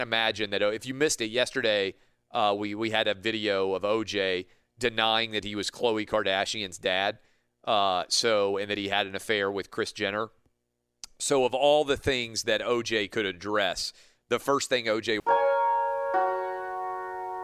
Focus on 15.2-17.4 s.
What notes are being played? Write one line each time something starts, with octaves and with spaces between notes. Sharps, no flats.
A#4 C#5 G#5
F#4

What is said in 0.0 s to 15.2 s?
imagine that uh, if you missed it yesterday, uh, we we had a video of OJ denying that he was Khloe Kardashian's dad. Uh, so and that he had an affair with Kris Jenner. So of all the things that OJ could address, the first thing OJ